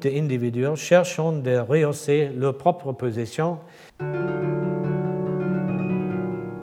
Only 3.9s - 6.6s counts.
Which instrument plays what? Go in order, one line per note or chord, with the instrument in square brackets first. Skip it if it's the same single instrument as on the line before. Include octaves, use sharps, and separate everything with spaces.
[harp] D3 F#4
F4
F#3
D#4
D3 F4
F#3
D3 F#4
F#3
D3 D#4
F4
F#3
F#4
A#2 D#5
D#5
F#3 B4
D#4
A#2 F4
F#3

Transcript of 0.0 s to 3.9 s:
d'individus cherchant de rehausser leur propre position